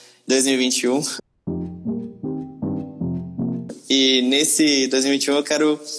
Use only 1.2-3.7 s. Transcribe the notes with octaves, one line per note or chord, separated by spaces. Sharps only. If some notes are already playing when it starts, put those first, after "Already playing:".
F2 F3 D#4 G4
A#2 G3 A#3
D#3 C4 G4
G2 D#3 C4
F2 C3 F3
C3 F3 A#3